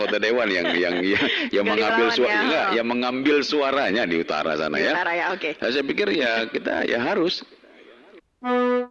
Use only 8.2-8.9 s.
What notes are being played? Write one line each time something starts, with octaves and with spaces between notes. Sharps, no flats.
B3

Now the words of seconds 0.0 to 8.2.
anggota dewan yang yang yang, yang mengambil suara, ya. yang mengambil suaranya di utara sana di ya. Utara ya, oke. Okay. Nah, saya pikir ya kita ya harus